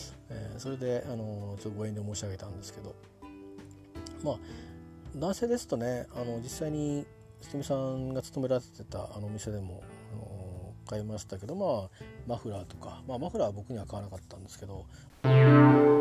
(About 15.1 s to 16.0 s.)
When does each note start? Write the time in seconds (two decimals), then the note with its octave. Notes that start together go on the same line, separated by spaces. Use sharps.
15.24 C3 A4
15.46 D4
15.69 A4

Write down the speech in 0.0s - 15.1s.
えー、それであのちょっとご遠慮申し上げたんですけど。まあ男性ですとねあの実際に月見さんが勤められてたあのお店でもあの買いましたけどまあマフラーとか、まあ、マフラーは僕には買わなかったんですけど